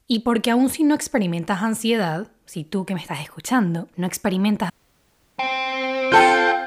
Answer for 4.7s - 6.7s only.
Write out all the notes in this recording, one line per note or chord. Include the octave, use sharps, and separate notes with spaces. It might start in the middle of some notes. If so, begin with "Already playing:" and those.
C4
F4 A4 G5 G6